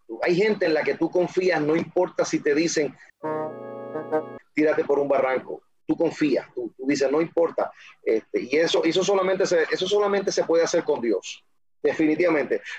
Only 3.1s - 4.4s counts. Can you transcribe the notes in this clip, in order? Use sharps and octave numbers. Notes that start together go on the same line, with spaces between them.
B2 D#3 A3 C#4 G#4 C#5
D#3
D#3